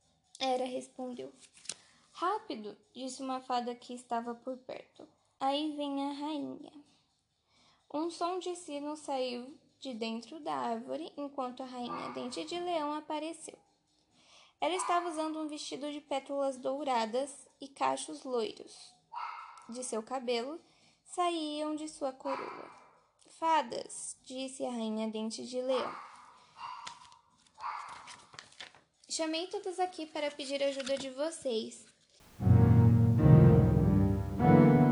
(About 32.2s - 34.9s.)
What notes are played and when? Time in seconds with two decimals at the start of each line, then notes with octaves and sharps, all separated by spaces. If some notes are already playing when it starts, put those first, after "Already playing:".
32.40 G#1 F#2 A#2 A#3
33.18 C#2 F#2 A2 C3 D#3 F3
33.75 G2
34.39 D3 E3 F#3 A#3 B3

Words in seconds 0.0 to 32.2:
Era respondeu. Rápido, disse uma fada que estava por perto. Aí vem a rainha. Um som de sino saiu de dentro da árvore enquanto a rainha Dente de Leão apareceu. Ela estava usando um vestido de pétalas douradas e cachos loiros. De seu cabelo saíam de sua coroa. Fadas, disse a rainha Dente de Leão. Chamei todas aqui para pedir ajuda de vocês.